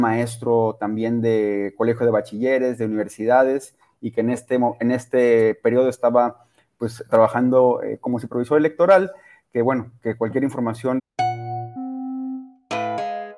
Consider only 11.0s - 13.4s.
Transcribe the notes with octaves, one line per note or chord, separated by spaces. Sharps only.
A#2 F#5
C4
A2 B4 F5
G#3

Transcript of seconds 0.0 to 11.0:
maestro también de colegio de bachilleres, de universidades, y que en este, en este periodo estaba pues trabajando eh, como supervisor electoral, que bueno, que cualquier información